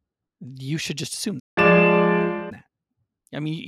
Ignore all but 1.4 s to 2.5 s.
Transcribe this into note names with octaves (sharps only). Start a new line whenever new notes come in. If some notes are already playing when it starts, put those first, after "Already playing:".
F3 G#3 D5 E7